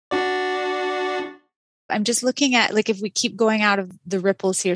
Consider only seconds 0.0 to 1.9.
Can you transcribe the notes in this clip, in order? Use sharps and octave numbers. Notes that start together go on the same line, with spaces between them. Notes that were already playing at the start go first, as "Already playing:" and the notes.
D4 F#4 D5